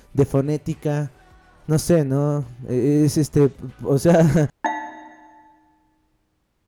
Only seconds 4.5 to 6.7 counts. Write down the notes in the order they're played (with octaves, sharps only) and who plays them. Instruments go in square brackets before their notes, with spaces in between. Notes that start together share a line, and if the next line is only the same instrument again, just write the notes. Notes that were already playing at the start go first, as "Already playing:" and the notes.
[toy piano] D#4 F5